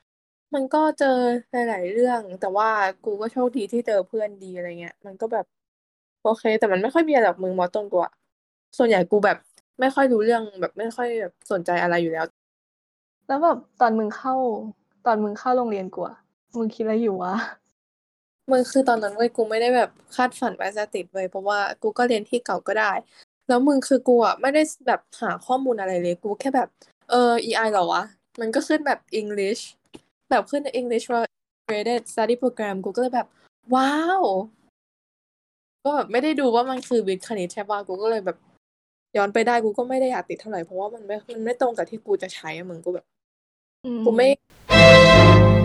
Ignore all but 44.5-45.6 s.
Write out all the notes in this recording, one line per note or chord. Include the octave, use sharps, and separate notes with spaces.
G#1 G#2 E3 C5 E5
G#1 G#2 F3